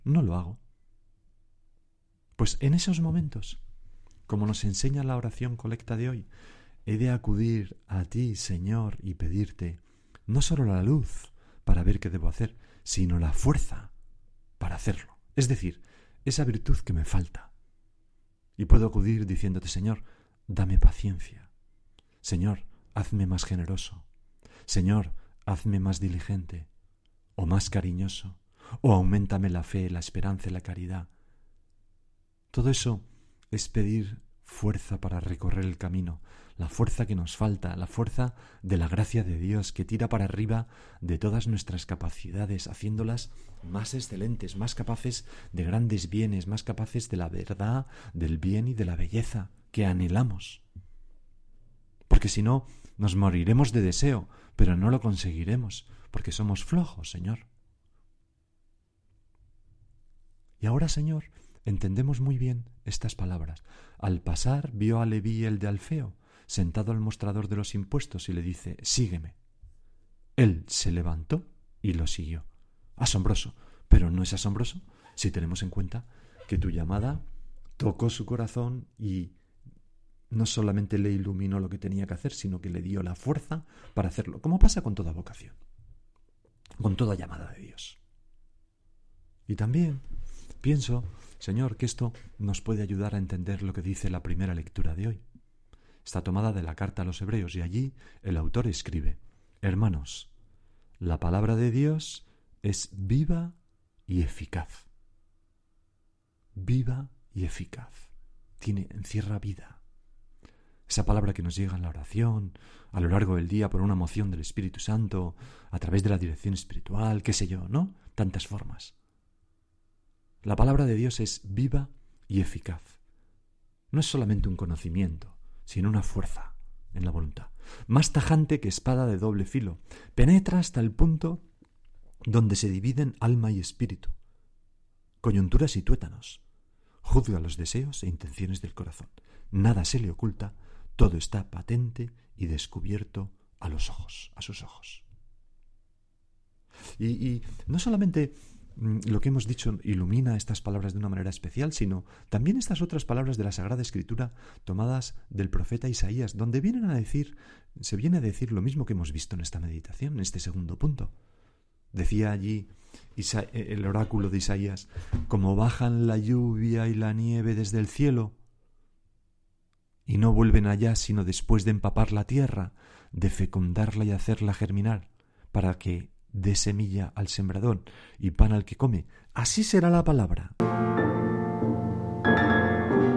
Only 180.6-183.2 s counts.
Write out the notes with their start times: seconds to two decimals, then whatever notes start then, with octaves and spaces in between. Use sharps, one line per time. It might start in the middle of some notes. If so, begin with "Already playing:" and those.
Already playing: A#2 F3 A3
180.97 A#2 F3 A3 A6
181.62 A#2 F3 A3
182.25 A#2 F3 A3 G#6
182.37 A6
182.50 G#6
182.88 B2 G3 A#3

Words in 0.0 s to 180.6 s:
no lo hago. Pues en esos momentos, como nos enseña la oración colecta de hoy, he de acudir a ti, Señor, y pedirte no solo la luz para ver qué debo hacer, sino la fuerza para hacerlo. Es decir, esa virtud que me falta. Y puedo acudir diciéndote, Señor, dame paciencia, Señor, hazme más generoso. Señor, hazme más diligente, o más cariñoso, o aumentame la fe, la esperanza y la caridad. Todo eso es pedir fuerza para recorrer el camino, la fuerza que nos falta, la fuerza de la gracia de Dios que tira para arriba de todas nuestras capacidades, haciéndolas más excelentes, más capaces de grandes bienes, más capaces de la verdad, del bien y de la belleza que anhelamos porque si no, nos moriremos de deseo, pero no lo conseguiremos, porque somos flojos, Señor. Y ahora, Señor, entendemos muy bien estas palabras. Al pasar vio a Leví el de Alfeo, sentado al mostrador de los impuestos, y le dice, sígueme. Él se levantó y lo siguió. Asombroso, pero no es asombroso si tenemos en cuenta que tu llamada tocó su corazón y no solamente le iluminó lo que tenía que hacer, sino que le dio la fuerza para hacerlo, como pasa con toda vocación, con toda llamada de Dios. Y también pienso, Señor, que esto nos puede ayudar a entender lo que dice la primera lectura de hoy. está tomada de la carta a los hebreos y allí el autor escribe, Hermanos, la palabra de Dios es viva y eficaz. Viva y eficaz. Tiene, encierra vida. Esa palabra que nos llega en la oración, a lo largo del día por una moción del Espíritu Santo, a través de la dirección espiritual, qué sé yo, ¿no? Tantas formas. La palabra de Dios es viva y eficaz. No es solamente un conocimiento, sino una fuerza en la voluntad, más tajante que espada de doble filo. Penetra hasta el punto donde se dividen alma y espíritu, coyunturas y tuétanos. Juzga los deseos e intenciones del corazón. Nada se le oculta, todo está patente y descubierto a los ojos, a sus ojos. Y, y no solamente Mm, lo que hemos dicho ilumina estas palabras de una manera especial, sino también estas otras palabras de la Sagrada Escritura tomadas del profeta Isaías, donde vienen a decir, se viene a decir lo mismo que hemos visto en esta meditación, en este segundo punto. Decía allí el oráculo de Isaías, como bajan la lluvia y la nieve desde el cielo, y no vuelven allá sino después de empapar la tierra, de fecundarla y hacerla germinar, para que de semilla al sembrador y pan al que come, así será la palabra